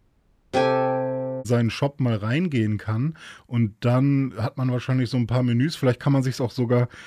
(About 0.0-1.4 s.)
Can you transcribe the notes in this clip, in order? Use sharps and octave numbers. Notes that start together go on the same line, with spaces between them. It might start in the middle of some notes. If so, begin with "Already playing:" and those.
C3 G4 A4 G#5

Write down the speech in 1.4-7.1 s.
seinen Shop mal reingehen kann. Und dann hat man wahrscheinlich so ein paar Menüs. Vielleicht kann man sich auch sogar,